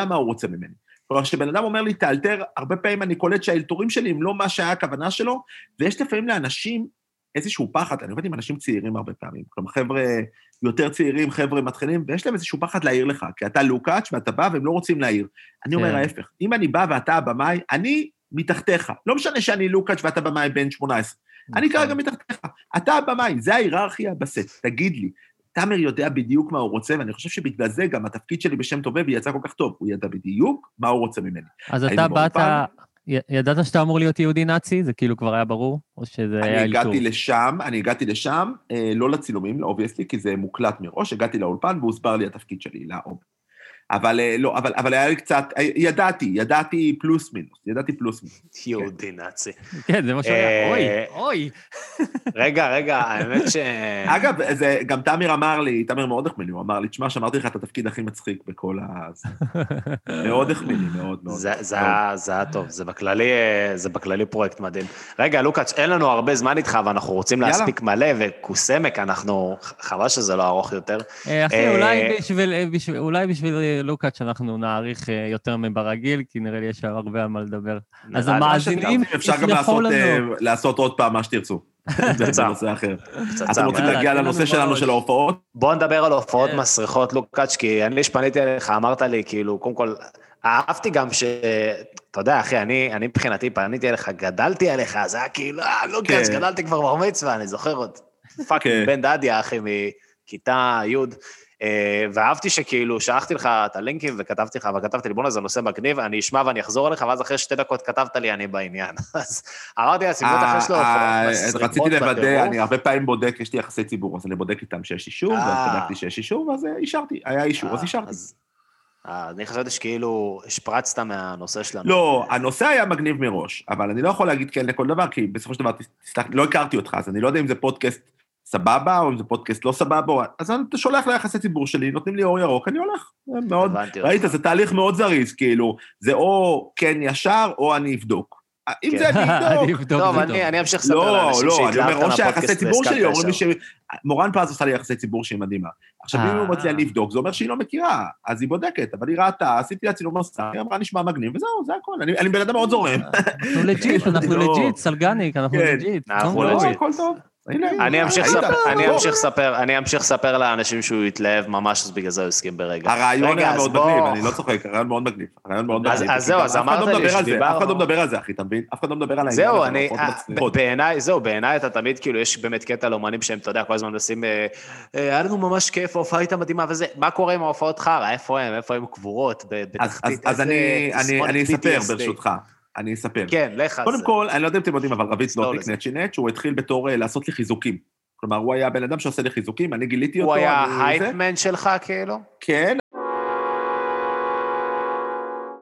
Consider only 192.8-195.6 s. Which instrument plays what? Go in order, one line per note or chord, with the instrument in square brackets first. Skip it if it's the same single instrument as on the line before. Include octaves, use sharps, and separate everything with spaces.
[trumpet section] A#3 C#4 F4 F#4 G#4 B4